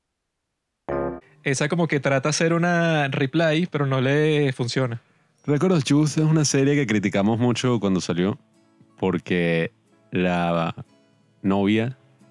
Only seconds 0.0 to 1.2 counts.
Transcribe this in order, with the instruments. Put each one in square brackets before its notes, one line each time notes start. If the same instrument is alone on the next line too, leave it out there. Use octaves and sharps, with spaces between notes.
[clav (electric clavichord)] C#2 F3 [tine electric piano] C4 F4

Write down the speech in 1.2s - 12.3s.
esa como que trata de hacer una reply, pero no le funciona. Record Youth es una serie que criticamos mucho cuando salió, porque la novia